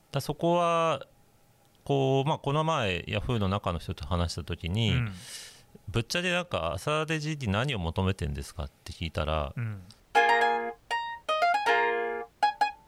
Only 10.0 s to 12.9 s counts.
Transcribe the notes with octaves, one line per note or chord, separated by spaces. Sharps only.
A#3 F4 G#4 G#5
A#5
G#5
A#5
D#5
F5
G#5
A#3 F4 G#4 A#5
G#5
G#5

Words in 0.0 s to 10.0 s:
だそこはこう、まあ、この前ヤフーの中の人と話した時に、うん、ぶっちゃけなんか朝デジに何を求めてるんですかって聞いたら、うん、